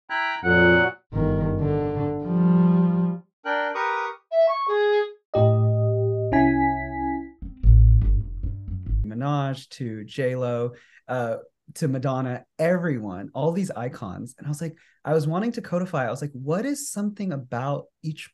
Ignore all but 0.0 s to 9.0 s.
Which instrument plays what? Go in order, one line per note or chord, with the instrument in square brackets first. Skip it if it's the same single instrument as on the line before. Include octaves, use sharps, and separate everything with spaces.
[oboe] E4 [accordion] G5 A#5 F#6
[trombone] F2 [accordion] A#2 F#3 [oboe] F#5
[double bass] G1 D#3
D3
F3 G3
[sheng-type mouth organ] D4 A#4 G5 F#6
G4 A#4 B4 A#5 C#6 D#6
[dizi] E5
C#6
G#4
[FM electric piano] A2 G4 D#5
C2 C#4 E4 G#5 B6
[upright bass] C4
A1
G1
F1
G2
F#2
G#1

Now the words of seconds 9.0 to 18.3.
minaj to j lo uh, to Madonna, everyone, all these icons. And I was like, I was wanting to codify. I was like, what is something about each